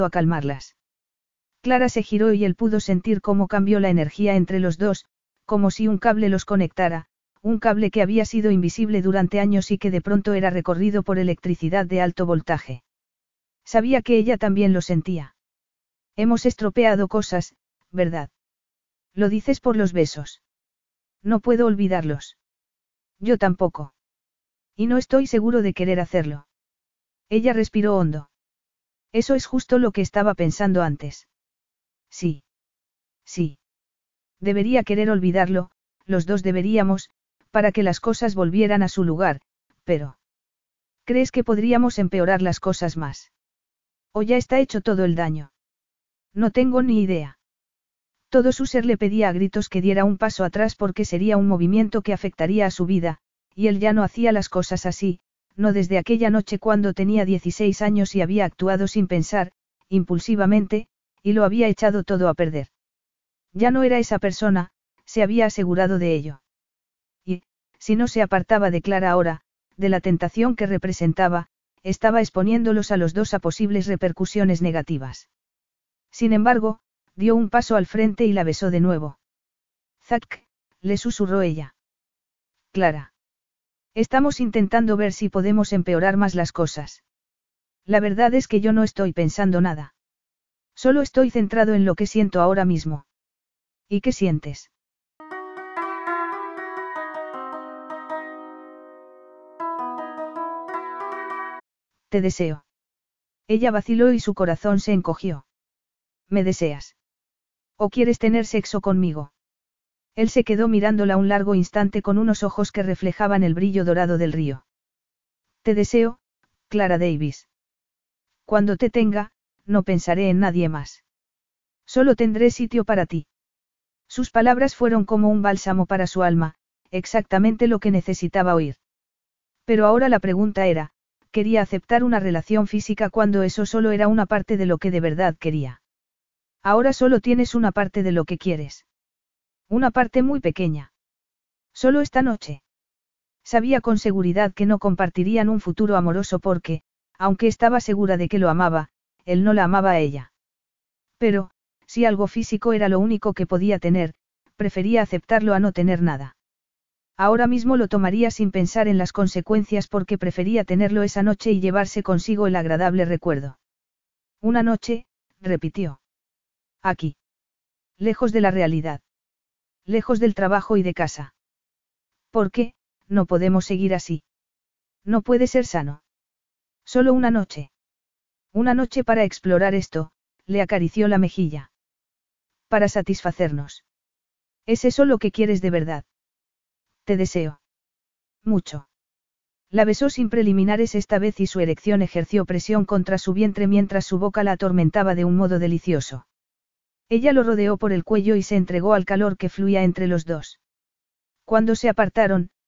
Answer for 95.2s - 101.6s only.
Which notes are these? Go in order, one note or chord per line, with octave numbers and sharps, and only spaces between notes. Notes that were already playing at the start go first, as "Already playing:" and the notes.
Already playing: D#4
F#4
F#4
E4
F#4
E4
G4
F#4
F#4
D#4
D#4
C4
D#4
D#4
D#4
E4
B3
D#4
D#4
E4
F#4
E4
G4
F#4
F#4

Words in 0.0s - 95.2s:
a calmarlas. Clara se giró y él pudo sentir cómo cambió la energía entre los dos, como si un cable los conectara, un cable que había sido invisible durante años y que de pronto era recorrido por electricidad de alto voltaje. Sabía que ella también lo sentía. Hemos estropeado cosas, ¿verdad? Lo dices por los besos. No puedo olvidarlos. Yo tampoco. Y no estoy seguro de querer hacerlo. Ella respiró hondo. Eso es justo lo que estaba pensando antes. Sí. Sí. Debería querer olvidarlo, los dos deberíamos, para que las cosas volvieran a su lugar, pero... ¿Crees que podríamos empeorar las cosas más? ¿O ya está hecho todo el daño? No tengo ni idea. Todo su ser le pedía a gritos que diera un paso atrás porque sería un movimiento que afectaría a su vida, y él ya no hacía las cosas así, no desde aquella noche cuando tenía 16 años y había actuado sin pensar, impulsivamente, y lo había echado todo a perder. Ya no era esa persona, se había asegurado de ello. Y, si no se apartaba de Clara ahora, de la tentación que representaba, estaba exponiéndolos a los dos a posibles repercusiones negativas. Sin embargo, dio un paso al frente y la besó de nuevo. Zack, le susurró ella. Clara. Estamos intentando ver si podemos empeorar más las cosas. La verdad es que yo no estoy pensando nada. Solo estoy centrado en lo que siento ahora mismo. ¿Y qué sientes?